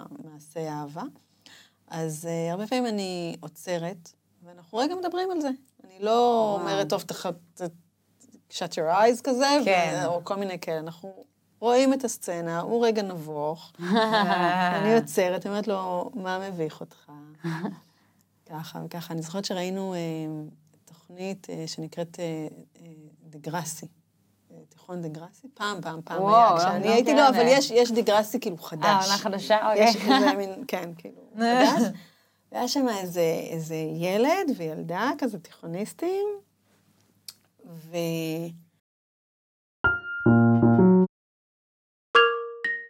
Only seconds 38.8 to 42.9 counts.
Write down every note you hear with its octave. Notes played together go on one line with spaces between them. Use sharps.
F6
A#2
A#2
F#3
A#4 C#6 D6 F6 G#6 F7
A#6